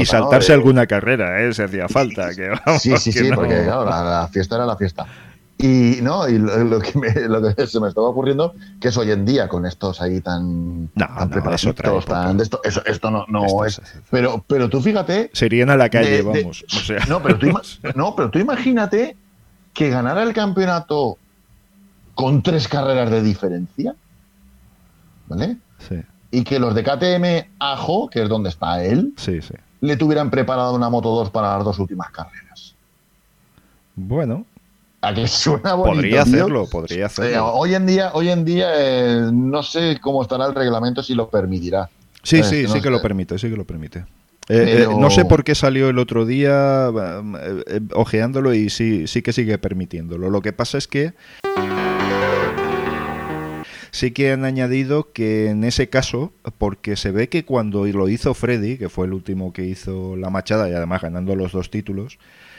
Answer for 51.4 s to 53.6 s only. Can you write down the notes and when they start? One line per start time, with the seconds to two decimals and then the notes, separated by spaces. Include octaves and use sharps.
51.44 G4
51.56 G2 F#4
51.71 F#4
51.77 G1
51.84 F#4
51.99 G2 G4
52.10 B4
52.21 G1 C5
52.27 A4
52.32 B4
52.42 D#2 A4
52.58 G4
52.64 D#2
52.71 F#4
52.86 D#2
53.08 D#2
53.29 D#3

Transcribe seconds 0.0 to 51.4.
Y saltarse alguna carrera, ¿eh? si hacía falta. Que, sí, sí, sí, porque la, fiesta era la fiesta. Y no, y lo, que se me estaba ocurriendo, que es hoy en día con estos ahí tan, preparados, tan esto, eso, esto no, no es. Pero, pero tú fíjate. Serían a la calle, vamos. no, pero tú, no, pero tú imagínate que ganara el campeonato con tres carreras de diferencia, ¿vale? Sí. Y que los de KTM Ajo, que es donde está él, sí, sí. le tuvieran preparado una Moto 2 para las dos últimas carreras. Bueno. A que suena bonito, Podría hacerlo, podría hacerlo. hoy en día, hoy en día eh, no sé cómo estará el reglamento si lo permitirá. Sí, sí, sí que lo permite, sí que lo permite. Eh, eh, no sé por qué salió el otro día eh, ojeándolo y sí, sí que sigue permitiéndolo. Lo que pasa es que